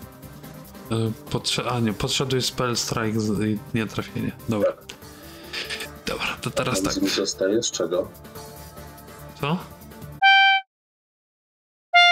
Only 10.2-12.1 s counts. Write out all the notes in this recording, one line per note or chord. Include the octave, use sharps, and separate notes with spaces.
G5
F5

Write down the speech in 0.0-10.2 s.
Yy, Podsze- a nie, podszedłeś spell strike i nie trafienie. Dobra. Dobra, to teraz tak. Mi zostaje z czego? Co?